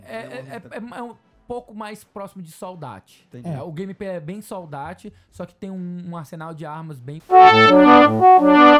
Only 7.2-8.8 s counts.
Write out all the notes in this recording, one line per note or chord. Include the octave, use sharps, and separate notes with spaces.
F#4 A4
A2
F#3 D4
B3
A2
F#4
F#3 D4
B3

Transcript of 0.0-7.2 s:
É, um é- tempo- é- é um pouco mais próximo de Soldate. Entendi. É, o gameplay é bem Soldate, só que tem um, um arsenal de armas bem